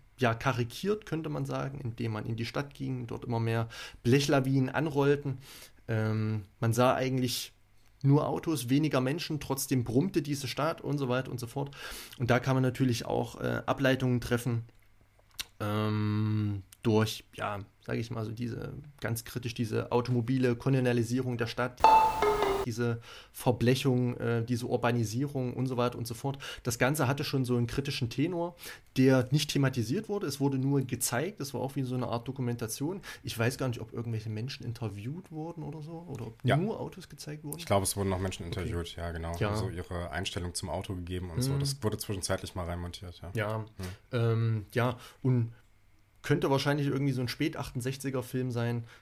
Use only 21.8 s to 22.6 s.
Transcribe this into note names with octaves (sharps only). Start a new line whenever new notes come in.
A5
G#4
G4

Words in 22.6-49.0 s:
diese Verblechung, äh, diese Urbanisierung und so weiter und so fort. Das Ganze hatte schon so einen kritischen Tenor, der nicht thematisiert wurde. Es wurde nur gezeigt. Es war auch wie so eine Art Dokumentation. Ich weiß gar nicht, ob irgendwelche Menschen interviewt wurden oder so, oder ob ja. nur Autos gezeigt wurden. Ich glaube, es wurden noch Menschen interviewt, okay. ja, genau. Ja. Also ihre Einstellung zum Auto gegeben und mhm. so. Das wurde zwischenzeitlich mal reinmontiert, ja. Ja, mhm. ähm, ja, und könnte wahrscheinlich irgendwie so ein Spät-68er-Film sein,